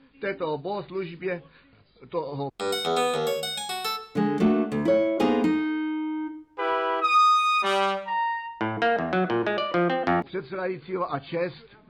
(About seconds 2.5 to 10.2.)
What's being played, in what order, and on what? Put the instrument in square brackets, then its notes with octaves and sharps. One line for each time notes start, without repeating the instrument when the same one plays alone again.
[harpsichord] G2
F#5
E2
B3
D#2
C#5
F#5
G#5
F#4
A4
[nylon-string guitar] D3 G#3
A3 A#3 D4 F#4
D2
E4 C#5
A#3 B3 D#4 G#4 A4 C5
D#4
[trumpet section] E4 G4 B4
D#6
G3
A#5
[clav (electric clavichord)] A2
A#3
E2
F#3
A#2
G#3
D5
F3
C4
F2